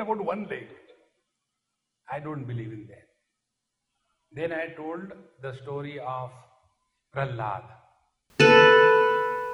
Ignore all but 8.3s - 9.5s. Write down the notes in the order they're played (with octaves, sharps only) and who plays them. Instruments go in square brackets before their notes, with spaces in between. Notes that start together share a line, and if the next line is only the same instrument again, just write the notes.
[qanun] A4 B4